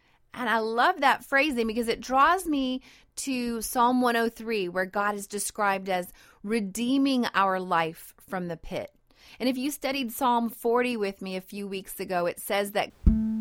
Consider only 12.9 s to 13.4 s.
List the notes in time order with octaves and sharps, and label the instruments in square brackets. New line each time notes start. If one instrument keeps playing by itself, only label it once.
[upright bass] A3